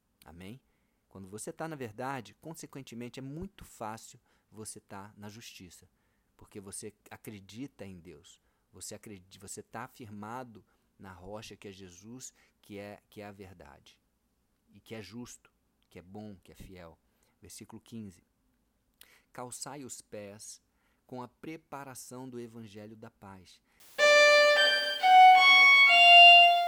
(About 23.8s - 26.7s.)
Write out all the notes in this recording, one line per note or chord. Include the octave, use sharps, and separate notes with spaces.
D5
G6
F#5
C#6
F5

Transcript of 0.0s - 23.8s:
Amém? Quando você está na verdade, consequentemente, é muito fácil você estar tá na justiça, porque você acredita em Deus. Você acredita, você está afirmado na rocha que é Jesus, que é que é a verdade e que é justo que é bom, que é fiel. Versículo 15: Calçai os pés com a preparação do evangelho da paz.